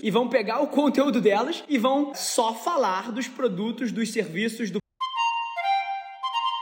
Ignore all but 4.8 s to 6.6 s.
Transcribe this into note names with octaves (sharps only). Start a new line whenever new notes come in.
C6
A#5
F5
G5
C6
A#5
C6